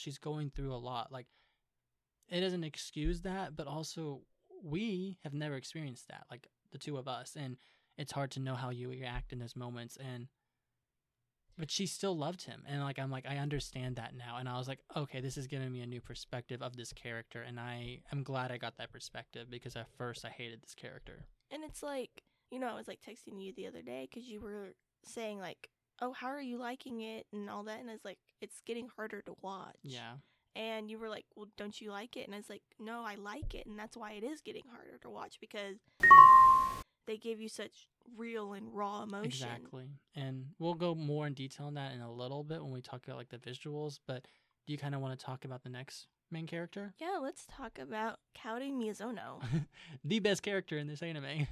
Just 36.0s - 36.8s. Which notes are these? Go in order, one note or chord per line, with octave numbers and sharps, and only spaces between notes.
A#6
C#6
C6